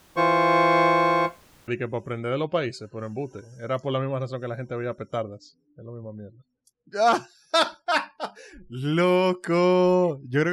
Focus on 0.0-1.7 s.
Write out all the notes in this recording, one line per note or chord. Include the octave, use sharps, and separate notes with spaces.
E3 F4 C5 C#6